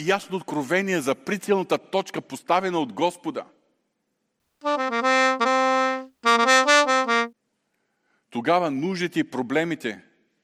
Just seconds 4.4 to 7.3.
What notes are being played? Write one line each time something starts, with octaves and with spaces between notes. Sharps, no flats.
D4
C4
A#3
C4
A#3
C4
A#3
A#3
C4
D4
C4
A#3